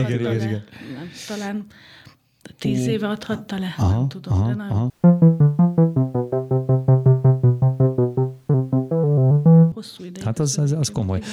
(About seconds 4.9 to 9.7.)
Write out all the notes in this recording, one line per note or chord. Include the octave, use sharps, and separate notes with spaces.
F3
E3
D3
F3
E3
C3
B2
C3
C3
C3
C3
C3
C3
B2
C3
C3
B2
C3
D3
C3
C3
E3
D3
C3
D3
E3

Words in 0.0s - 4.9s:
Igen, igen, igen, igen. Talán Tíz éve adhatta le, aha, nem tudom, aha, de nagyon aha.